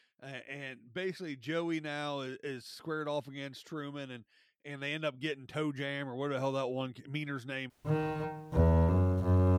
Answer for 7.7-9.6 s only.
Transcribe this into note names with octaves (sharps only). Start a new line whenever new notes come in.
D#3
E2
F#2
F#2